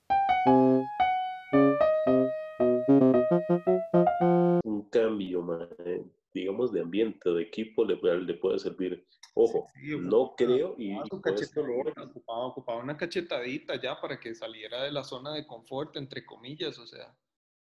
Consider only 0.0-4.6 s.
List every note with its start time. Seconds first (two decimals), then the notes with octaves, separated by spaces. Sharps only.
0.10 G5
0.29 F#5
0.46 C3 G#5
1.00 F#5
1.53 C#3 D5
1.81 D#5
2.07 C3 D#5
2.60 B2 D#5
2.88 C#3
3.01 C3
3.14 B2 D#5
3.31 F3
3.50 F3
3.67 F#3 E5
3.94 F3 D#5
4.07 F5
4.21 F3 F#5